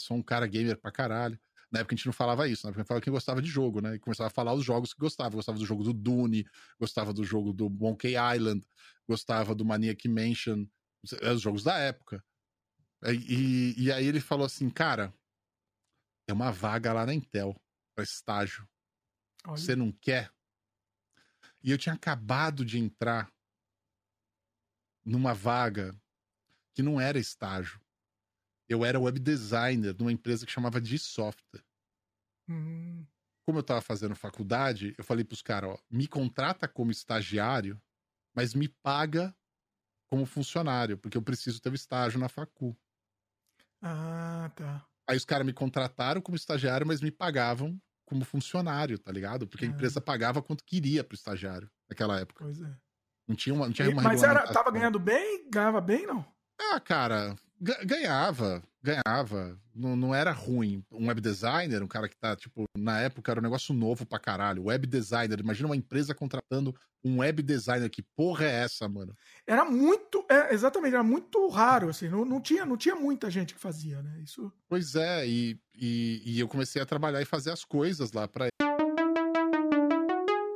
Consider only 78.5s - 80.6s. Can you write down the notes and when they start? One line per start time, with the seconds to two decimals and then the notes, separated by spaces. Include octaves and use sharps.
78.60 D4
78.79 D#4
78.98 E4
79.16 E4
79.35 E4
79.53 D#4
79.72 D4
79.90 E4
80.09 F#4
80.28 G#4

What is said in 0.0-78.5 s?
Sou um cara gamer pra caralho. Na época a gente não falava isso, na época a gente falava que gostava de jogo, né? E começava a falar os jogos que gostava. Gostava do jogo do Dune, gostava do jogo do Monkey Island, gostava do Maniac Mansion, os jogos da época. E, e, e aí ele falou assim, cara, tem uma vaga lá na Intel para estágio. Olha. Você não quer? E eu tinha acabado de entrar numa vaga que não era estágio. Eu era web designer numa empresa que chamava de software. Hum. Como eu estava fazendo faculdade, eu falei para os caras, ó, me contrata como estagiário, mas me paga como funcionário, porque eu preciso ter o estágio na facu. Ah, tá. Aí os caras me contrataram como estagiário, mas me pagavam como funcionário, tá ligado? Porque a empresa pagava quanto queria pro estagiário naquela época. Pois é. Não tinha uma, não tinha uma Mas era, tava ganhando bem? Ganhava bem, não? Ah, cara, ganhava, ganhava. Não, não era ruim. Um web designer, um cara que tá, tipo, na época era um negócio novo pra caralho. Web designer, imagina uma empresa contratando um web designer. Que porra é essa, mano? Era muito, é, exatamente, era muito raro, assim. Não, não, tinha, não tinha muita gente que fazia, né? Isso. Pois é, e, e, e eu comecei a trabalhar e fazer as coisas lá para